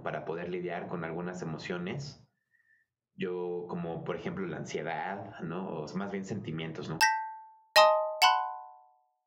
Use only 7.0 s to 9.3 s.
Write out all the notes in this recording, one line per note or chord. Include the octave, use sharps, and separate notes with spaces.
A5 G6 A#6 B6
D#5 G#5 A5 C6 D#6
F#5 A5 B5 C6 F#6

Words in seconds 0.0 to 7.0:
Para poder lidiar con algunas emociones. Yo, como por ejemplo la ansiedad, ¿no? O más bien sentimientos, ¿no?